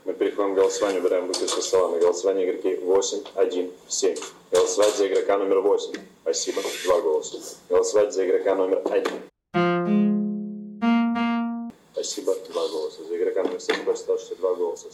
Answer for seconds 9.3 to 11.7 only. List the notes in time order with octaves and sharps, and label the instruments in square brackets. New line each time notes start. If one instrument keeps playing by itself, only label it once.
[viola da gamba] F3
G#3
A#3
A#3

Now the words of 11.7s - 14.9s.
Спасибо. Два голоса. За игрока номер 7 хочет оставшиеся два голоса.